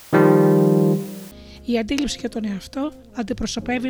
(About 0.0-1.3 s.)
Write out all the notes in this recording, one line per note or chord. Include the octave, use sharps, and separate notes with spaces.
D#3 F3 G3 F4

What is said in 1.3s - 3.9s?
Η αντίληψη για τον εαυτό αντιπροσωπεύει